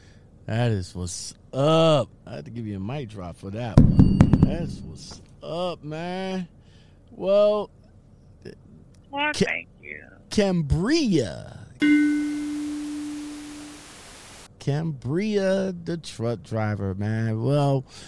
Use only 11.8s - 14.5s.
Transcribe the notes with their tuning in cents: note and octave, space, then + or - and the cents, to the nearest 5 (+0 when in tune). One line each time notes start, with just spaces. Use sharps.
D4 +15